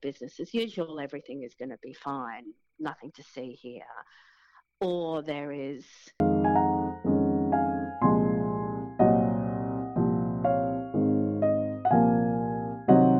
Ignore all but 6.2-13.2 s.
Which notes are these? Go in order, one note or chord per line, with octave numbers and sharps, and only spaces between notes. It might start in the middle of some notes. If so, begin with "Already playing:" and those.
Already playing: F2 D#3 G#3 F5
G#5
F#5 A#5
F2 D#3 G#3 C#4
F5 G#5
C2 A#2 F3 G#3 G#5 C6
C2 A#2 F#3 C4 D#5 F#5
C2 A#2 F3 C4
C#5 F5
G#1 G#2 D#3 G#3 C4
D#5
F#5
C2 A#2 F3 A#3 F5 G#5
C2 C3 D#3 F#3 C4 D#5 F#5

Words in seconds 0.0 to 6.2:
business as usual, everything is going to be fine, nothing to see here, or there is